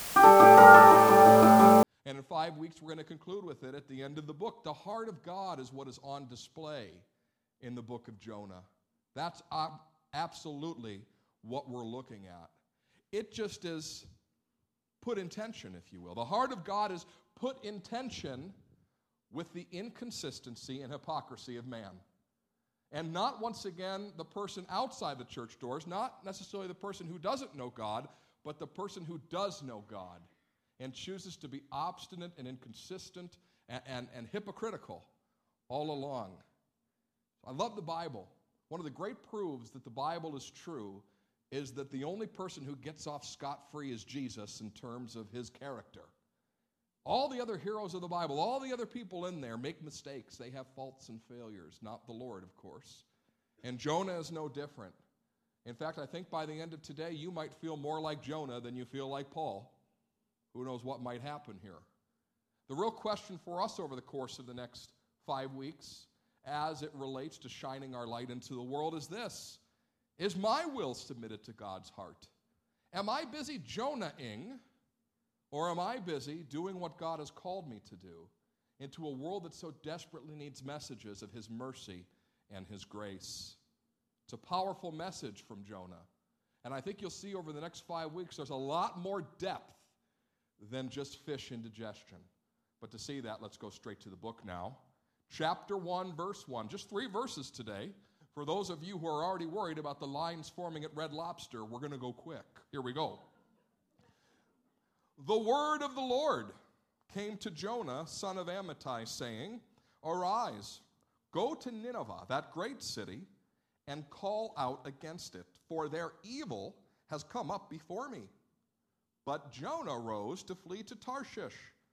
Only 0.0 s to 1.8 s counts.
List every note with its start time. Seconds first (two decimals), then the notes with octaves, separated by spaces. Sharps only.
0.16 G4
0.23 G3 A4
0.40 A2 G4
0.57 G3 A#4
0.74 G3 A4
0.91 A2
1.08 G3
1.26 A2
1.42 A2
1.59 G3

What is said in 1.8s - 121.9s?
And in five weeks, we're going to conclude with it at the end of the book. The heart of God is what is on display in the book of Jonah. That's absolutely what we're looking at. It just is put in tension, if you will. The heart of God is put in tension with the inconsistency and hypocrisy of man. And not once again the person outside the church doors, not necessarily the person who doesn't know God, but the person who does know God and chooses to be obstinate and inconsistent and, and, and hypocritical all along. I love the Bible. One of the great proofs that the Bible is true is that the only person who gets off scot free is Jesus in terms of his character. All the other heroes of the Bible, all the other people in there make mistakes. They have faults and failures, not the Lord, of course. And Jonah is no different. In fact, I think by the end of today, you might feel more like Jonah than you feel like Paul. Who knows what might happen here? The real question for us over the course of the next five weeks, as it relates to shining our light into the world, is this Is my will submitted to God's heart? Am I busy Jonah-ing, or am I busy doing what God has called me to do into a world that so desperately needs messages of His mercy and His grace? It's a powerful message from Jonah. And I think you'll see over the next five weeks there's a lot more depth than just fish indigestion. But to see that, let's go straight to the book now. Chapter 1, verse 1. Just three verses today. For those of you who are already worried about the lines forming at Red Lobster, we're going to go quick. Here we go. The word of the Lord came to Jonah, son of Amittai, saying, Arise, go to Nineveh, that great city, and call out against it, for their evil has come up before me. But Jonah rose to flee to Tarshish